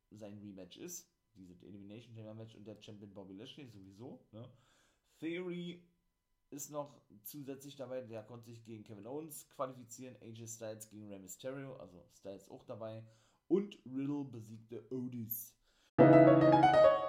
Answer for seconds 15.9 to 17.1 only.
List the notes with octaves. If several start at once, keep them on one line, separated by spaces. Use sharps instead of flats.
C#3 E3 B3 D#4 E5
E5
C#5
D#5
G#5
F#5
D#5
C#5